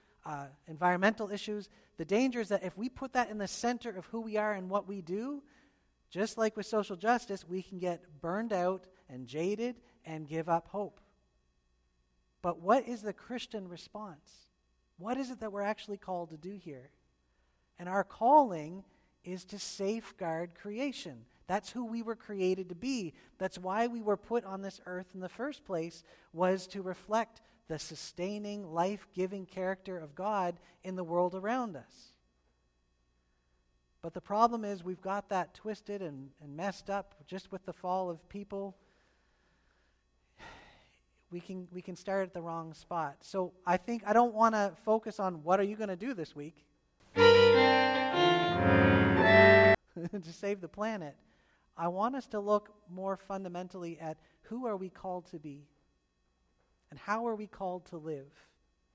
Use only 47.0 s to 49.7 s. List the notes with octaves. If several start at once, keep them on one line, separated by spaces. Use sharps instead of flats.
G2 D4 A#4 B4 B5
C4 D4
D3 E3 F4
F2 G#2 C#3 F3 F#3
G2 G3 A3 F#4 E5 A5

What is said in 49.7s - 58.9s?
to save the planet. I want us to look more fundamentally at who are we called to be and how are we called to live.